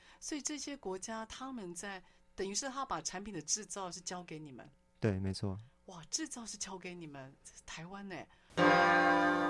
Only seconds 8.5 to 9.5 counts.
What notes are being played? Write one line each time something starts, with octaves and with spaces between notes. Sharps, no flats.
G2 F3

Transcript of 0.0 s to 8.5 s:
所以这些国家他们在等于是他把产品的制造是交给你们，对，没错。哇，制造是交给你们，台湾呢